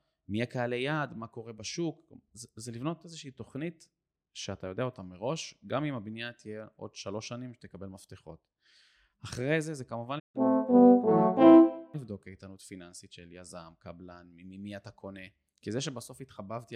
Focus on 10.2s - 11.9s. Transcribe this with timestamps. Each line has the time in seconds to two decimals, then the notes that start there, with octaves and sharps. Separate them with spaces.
10.36 B2 A3 C4
10.69 A2 E3 G3 B3
11.03 A2 E3 F#3 A3
11.37 A2 E3 C4 E4